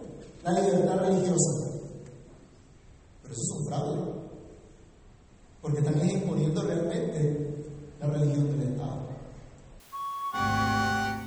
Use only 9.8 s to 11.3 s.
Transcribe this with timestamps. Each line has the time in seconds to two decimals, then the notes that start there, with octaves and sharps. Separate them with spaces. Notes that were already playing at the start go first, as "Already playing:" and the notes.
9.93 C#6
10.33 G#1 D2 C3 G4 F#5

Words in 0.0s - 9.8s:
la libertad religiosa. Pero eso es un fraude, porque están imponiendo realmente la religión del Estado.